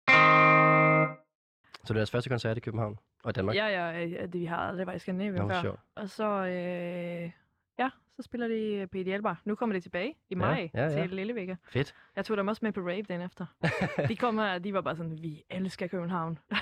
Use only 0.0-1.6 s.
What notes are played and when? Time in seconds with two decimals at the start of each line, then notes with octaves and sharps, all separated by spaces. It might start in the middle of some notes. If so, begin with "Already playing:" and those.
0.09 D#3 C4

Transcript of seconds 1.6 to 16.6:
Så det er deres første koncert i København og i Danmark? Ja, ja, øh, det, vi har aldrig været i Skandinavien Nå, før. sjovt. Og så, øh, så spiller de på Ideal Bar. Nu kommer de tilbage i maj ja, ja. til Lillevægge. Fedt. Jeg tog dem også med på rave den efter. de kom her, de var bare sådan, vi elsker København.